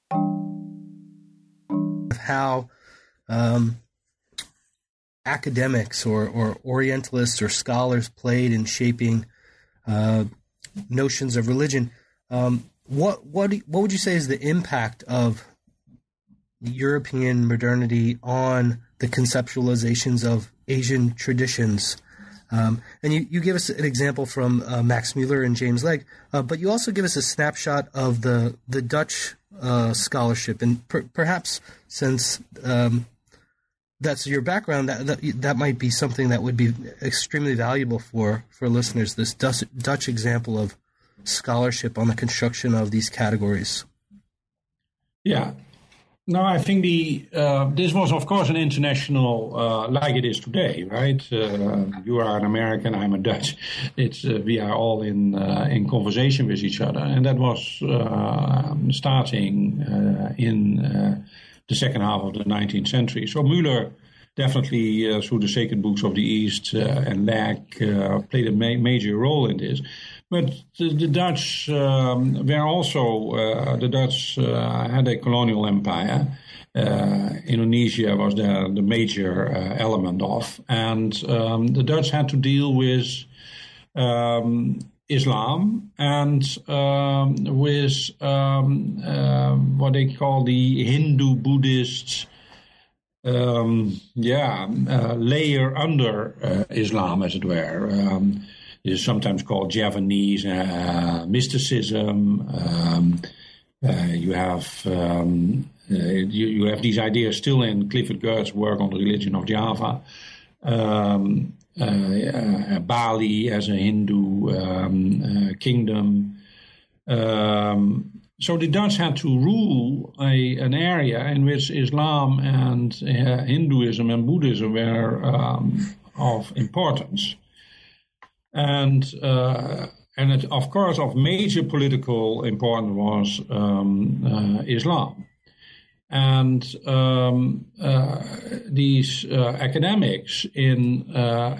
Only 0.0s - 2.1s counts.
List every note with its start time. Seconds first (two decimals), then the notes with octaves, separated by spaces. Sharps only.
0.11 E3 G3 D4 G5
1.70 E3 G3 D4